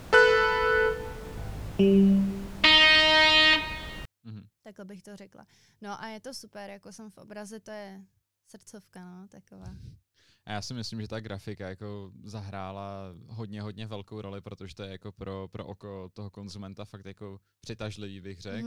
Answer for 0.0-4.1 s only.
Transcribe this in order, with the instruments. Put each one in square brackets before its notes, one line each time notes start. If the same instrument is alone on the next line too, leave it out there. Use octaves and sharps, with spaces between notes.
[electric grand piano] A4 B4 F#6
[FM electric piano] G#1
G3
[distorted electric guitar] D#4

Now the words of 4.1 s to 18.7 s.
Mm. Takhle bych to řekla. No a je to super, jako jsem v obraze, to je srdcovka, no, taková. A já si myslím, že ta grafika jako zahrála hodně, hodně velkou roli, protože to je jako pro, pro oko toho konzumenta fakt jako přitažlivý, bych řekl.